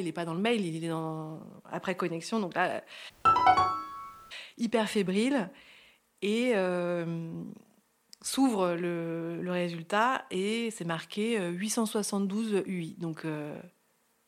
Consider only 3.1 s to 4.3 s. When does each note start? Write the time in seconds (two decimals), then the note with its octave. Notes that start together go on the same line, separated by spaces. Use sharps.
3.25 E6
3.36 B5
3.46 F#5
3.57 C#6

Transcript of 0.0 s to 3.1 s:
n'est pas dans le mail, il est après connexion. Donc là,